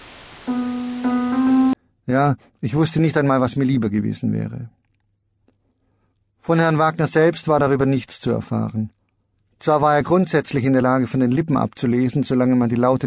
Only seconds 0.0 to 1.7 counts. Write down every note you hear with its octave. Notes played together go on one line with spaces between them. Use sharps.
B3
B3
C4
C4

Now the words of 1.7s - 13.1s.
Ja, ich wusste nicht einmal, was mir lieber gewesen wäre. Von Herrn Wagner selbst war darüber nichts zu erfahren. Zwar war er grundsätzlich in der Lage, von den Lippen abzulesen, solange man die Laute